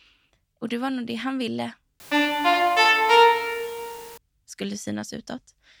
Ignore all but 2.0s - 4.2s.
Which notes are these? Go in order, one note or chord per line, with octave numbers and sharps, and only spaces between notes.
D4
F4
A4
A#4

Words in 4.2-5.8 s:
skulle synas utåt.